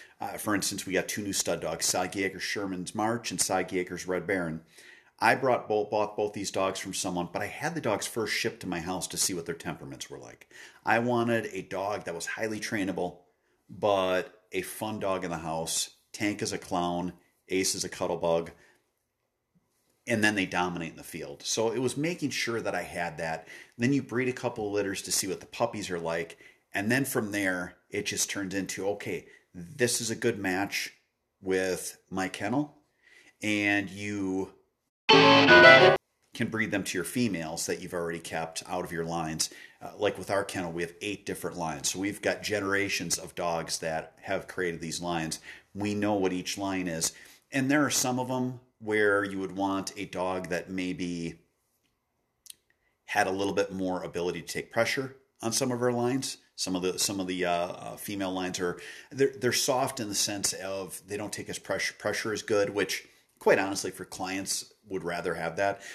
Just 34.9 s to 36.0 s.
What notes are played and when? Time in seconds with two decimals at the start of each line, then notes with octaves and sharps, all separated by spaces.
35.11 C#4 G4 A4 C#6
35.22 C#5 C6
35.48 D#2 F3 D#5 B5 F#6
35.63 D2 C4 E5
35.80 F#4 G4 C#5 D#5